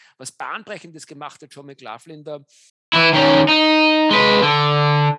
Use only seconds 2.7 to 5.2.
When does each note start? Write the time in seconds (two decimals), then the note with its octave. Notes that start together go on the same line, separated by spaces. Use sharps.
2.93 E3 E4
3.13 D#3 C#4
3.48 D#4
4.11 G#3 B4
4.43 D3